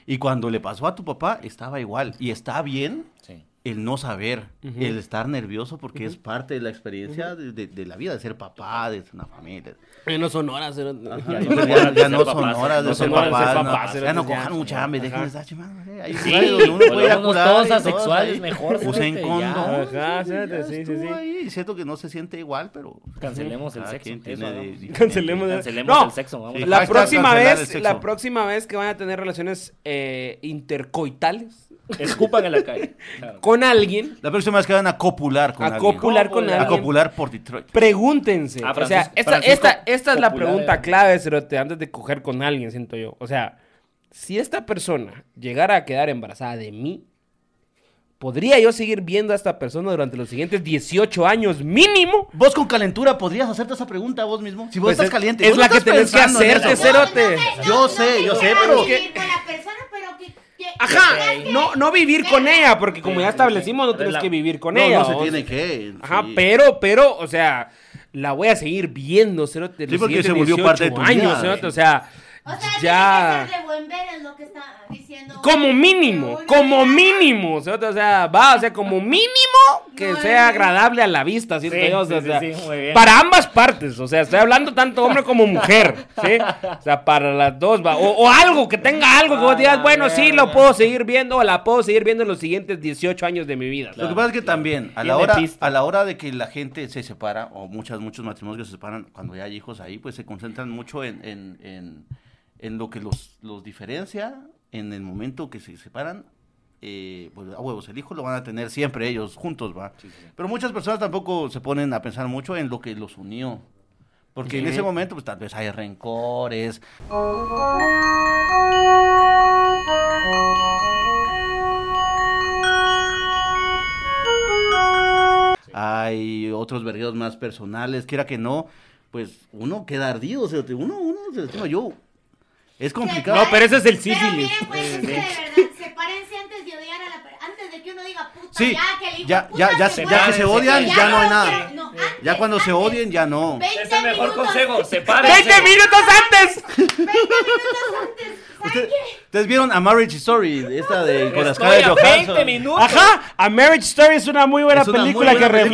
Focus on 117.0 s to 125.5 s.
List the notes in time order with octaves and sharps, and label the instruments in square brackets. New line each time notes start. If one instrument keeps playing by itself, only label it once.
[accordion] G#3 [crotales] C#6
[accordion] A#3 [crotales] C#6
[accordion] A#3
[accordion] C#4 [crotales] C#6
[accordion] F#4
[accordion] D#4 [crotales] A#6
[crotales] C#6
A#6
[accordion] F#4 [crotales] C#6
[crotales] F#7
F#7
A#6
C#6
F#7
[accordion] D#4 [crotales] F#7
[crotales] A#6
[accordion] F#3
[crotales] C#6
[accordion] F#3 [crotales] F#7
[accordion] G#3 [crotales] C#6
[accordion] A#3 [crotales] C#6
[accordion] F#4 [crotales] A#6
[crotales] C#6
C#6
F#7
A#6
C#6
F#6
F#7
F#6
F#7
C#7
C#7
[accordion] C#5 [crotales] C#7
[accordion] A#4 [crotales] F#7
[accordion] G#4 [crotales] C#7
[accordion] F#4 [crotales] F#6
[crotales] F#6
F#6